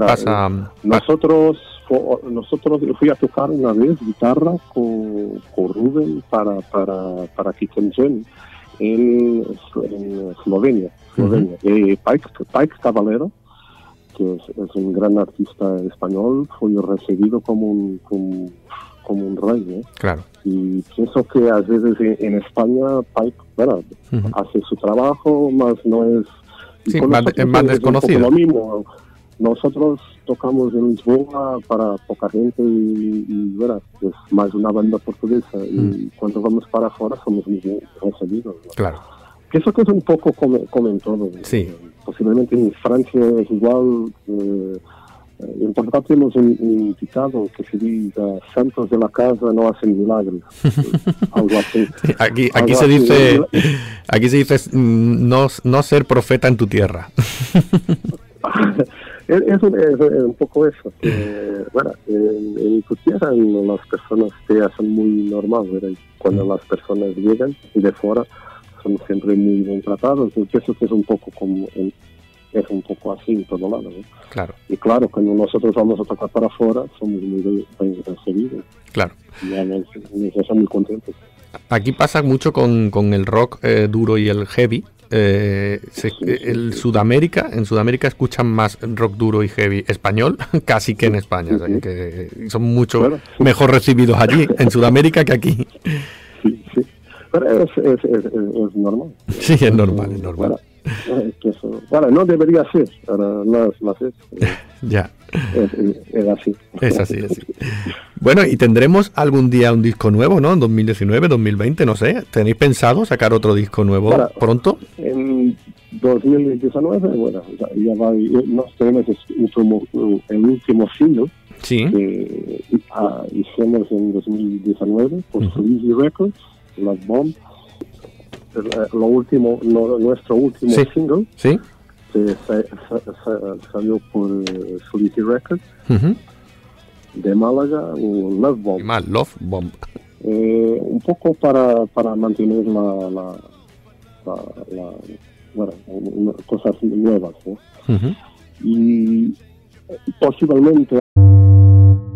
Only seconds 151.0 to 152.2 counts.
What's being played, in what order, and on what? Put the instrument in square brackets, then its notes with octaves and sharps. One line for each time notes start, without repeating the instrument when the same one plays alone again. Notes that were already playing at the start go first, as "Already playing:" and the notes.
[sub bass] G2